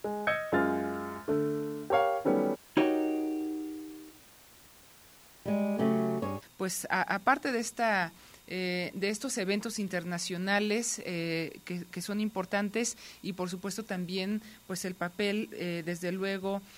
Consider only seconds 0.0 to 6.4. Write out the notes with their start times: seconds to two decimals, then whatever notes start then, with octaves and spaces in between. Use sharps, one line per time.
0.04 G#3
0.27 D#5 E6 G6 G#6 C#7
0.52 F#2 G#3 F4 F6 A6
1.28 D3 A3
1.90 G4 A#4 C#5 F5
2.25 D#3 F#3 G3 A3 B3 C#4
2.77 D#4 F#4 G4 A#4 C#5 D#5
5.45 G3 G#3
5.79 C#3 F#3 A3 C#4 G4
6.22 G2 G#4 C#5